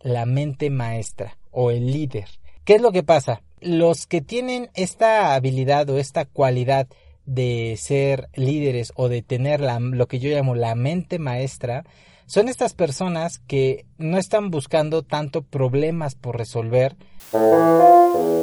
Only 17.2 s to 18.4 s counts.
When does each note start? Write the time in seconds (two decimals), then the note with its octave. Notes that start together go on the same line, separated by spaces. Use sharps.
17.34 A2
17.52 E3
17.79 F4
18.14 E2